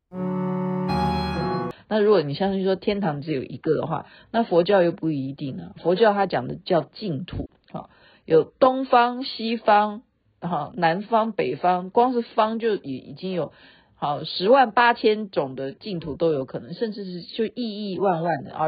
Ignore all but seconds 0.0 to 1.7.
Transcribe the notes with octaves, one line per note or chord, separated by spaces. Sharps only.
D3 F#3
D#2 G#5
B2 E3 F3